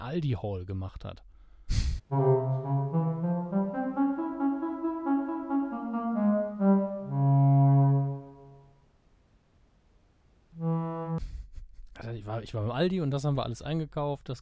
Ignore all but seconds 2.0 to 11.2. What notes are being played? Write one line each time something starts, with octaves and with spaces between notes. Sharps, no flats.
C#3
C3
C#3
E3
F3
G3
C4
C#4
E4
C#4
E4
E4
C#4
E4
C#4
A#3
A#3
G#3
G3
C#3
E3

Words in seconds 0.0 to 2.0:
Aldi-Haul gemacht hat.